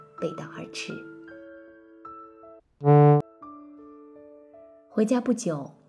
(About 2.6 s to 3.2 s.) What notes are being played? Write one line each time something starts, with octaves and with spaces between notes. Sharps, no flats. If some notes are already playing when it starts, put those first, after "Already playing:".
D3